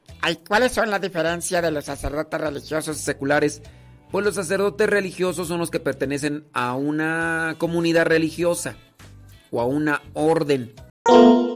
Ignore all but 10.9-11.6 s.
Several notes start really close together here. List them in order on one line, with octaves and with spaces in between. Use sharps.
A#4 B3 F4 A3